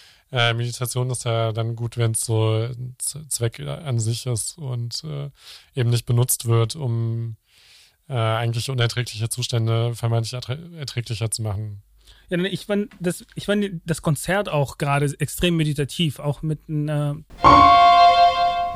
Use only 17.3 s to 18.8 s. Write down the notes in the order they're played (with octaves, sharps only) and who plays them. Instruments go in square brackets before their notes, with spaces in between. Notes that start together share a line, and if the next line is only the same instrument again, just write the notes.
[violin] C5 F5 [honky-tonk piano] C6 C#6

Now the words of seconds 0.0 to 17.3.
Äh, Meditation ist ja dann gut, wenn es so Zweck an sich ist und äh, eben nicht benutzt wird, um äh, eigentlich unerträgliche Zustände vermeintlich erträglicher zu machen. Ja, ich fand das, ich fand das Konzert auch gerade extrem meditativ, auch mit äh,